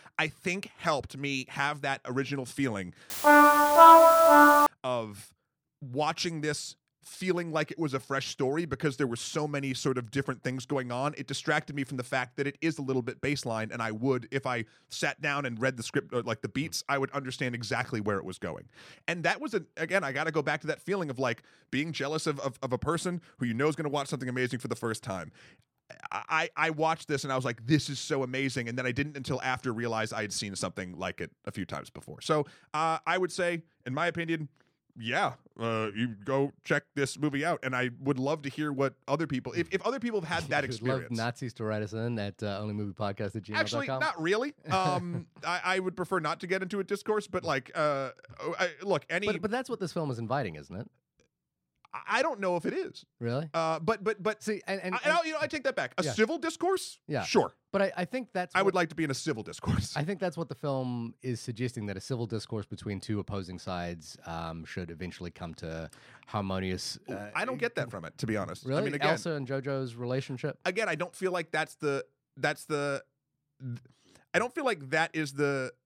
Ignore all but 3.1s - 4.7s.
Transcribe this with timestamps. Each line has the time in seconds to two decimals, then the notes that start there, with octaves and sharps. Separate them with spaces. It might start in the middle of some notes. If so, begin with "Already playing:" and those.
3.25 D4
3.77 E4
4.29 D4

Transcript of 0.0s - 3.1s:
i think helped me have that original feeling